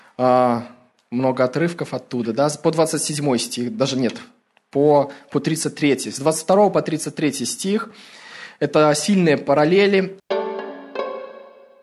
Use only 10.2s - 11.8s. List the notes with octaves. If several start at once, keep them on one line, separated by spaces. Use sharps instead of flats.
G3 A3 D4
C#4
C5 C#5